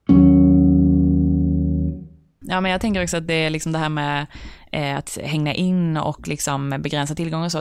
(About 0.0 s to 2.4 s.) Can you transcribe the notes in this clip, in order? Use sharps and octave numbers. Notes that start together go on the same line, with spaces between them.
D#2 F#3 C#4